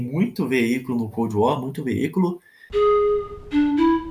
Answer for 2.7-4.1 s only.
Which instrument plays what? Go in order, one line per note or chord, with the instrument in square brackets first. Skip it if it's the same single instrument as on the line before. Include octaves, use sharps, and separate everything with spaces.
[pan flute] G#4
D4
E4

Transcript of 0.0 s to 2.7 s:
muito veículo no Cold War, muito veículo,